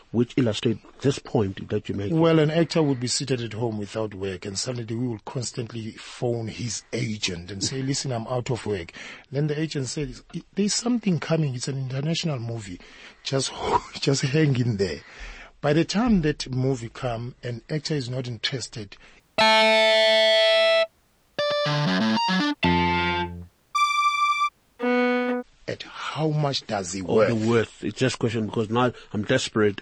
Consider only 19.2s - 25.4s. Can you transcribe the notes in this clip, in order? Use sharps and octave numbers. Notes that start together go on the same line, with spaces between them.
E5 A5
D5
D5
D3
F#2
A2
A#5
F#3
D4
F2 F4 A5
D6
B3